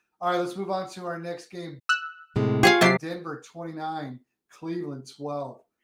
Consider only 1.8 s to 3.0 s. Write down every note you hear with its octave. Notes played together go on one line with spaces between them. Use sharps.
E6 F#6
A2 C3 G#3
F4 G4 G#4 C#5 F5
C3 F#3 G4 A6 C7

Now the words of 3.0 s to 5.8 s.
Denver 29, Cleveland 12.